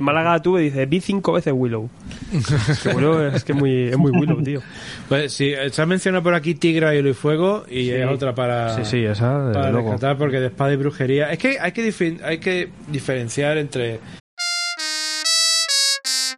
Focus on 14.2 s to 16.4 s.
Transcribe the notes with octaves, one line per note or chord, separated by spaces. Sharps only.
F5
D#4
E5
C#5
C4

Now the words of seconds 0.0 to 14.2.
Málaga tuve dice, vi cinco veces Willow. es que Willow es que es muy, es muy Willow, tío. Pues sí, se ha mencionado por aquí Tigra, Hielo y Fuego y es otra para, Sí, sí, esa, desde para luego. rescatar porque de espada y brujería. Es que hay que, hay que diferenciar entre